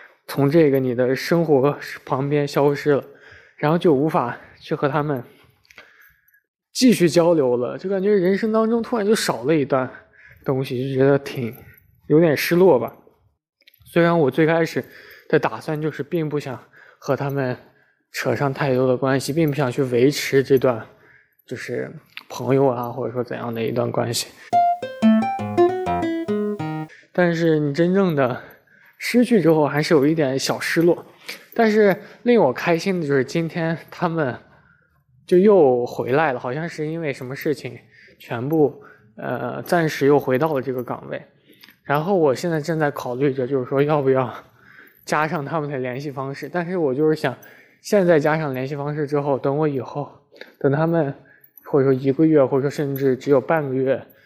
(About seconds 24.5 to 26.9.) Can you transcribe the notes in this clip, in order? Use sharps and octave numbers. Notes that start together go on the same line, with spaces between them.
F5
C5
A3
G5
G#2
F4
F#4
F2
E4
G#3
D#3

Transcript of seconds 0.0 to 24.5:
从这个你的生活旁边消失了，然后就无法去和他们继续交流了，就感觉人生当中突然就少了一段东西，就觉得挺有点失落吧。虽然我最开始的打算就是并不想和他们扯上太多的关系，并不想去维持这段就是。朋友啊，或者说怎样的一段关系，